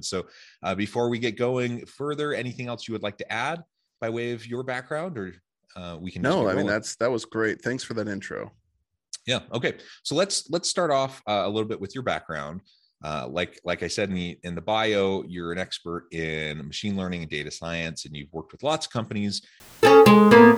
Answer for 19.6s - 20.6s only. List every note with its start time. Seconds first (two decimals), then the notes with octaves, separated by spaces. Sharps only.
19.83 C#4 G#4 A4
20.06 G#3
20.31 A2 A#3 B3